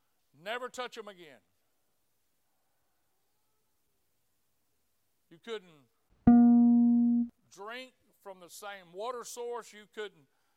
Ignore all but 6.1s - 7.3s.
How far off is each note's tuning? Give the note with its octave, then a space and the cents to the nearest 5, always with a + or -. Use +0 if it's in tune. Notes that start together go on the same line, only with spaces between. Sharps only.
A#3 +35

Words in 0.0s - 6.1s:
Never touch them again. You couldn't